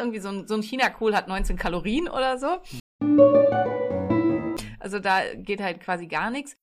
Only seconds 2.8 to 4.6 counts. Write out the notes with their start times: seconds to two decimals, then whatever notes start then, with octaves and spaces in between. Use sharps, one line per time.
3.01 D4
3.18 C#5
3.35 D5
3.52 F#5
3.66 B4
3.90 F#2
4.10 E4
4.29 D#2